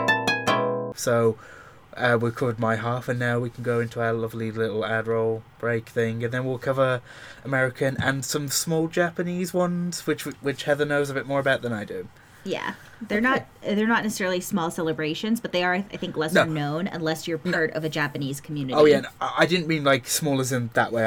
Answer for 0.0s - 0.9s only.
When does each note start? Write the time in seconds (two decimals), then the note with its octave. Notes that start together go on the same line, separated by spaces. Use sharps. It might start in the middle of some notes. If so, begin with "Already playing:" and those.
Already playing: A#2 G3 C4 E4
0.08 A5
0.27 G#5
0.47 B2 G#3 C#4 E4 G5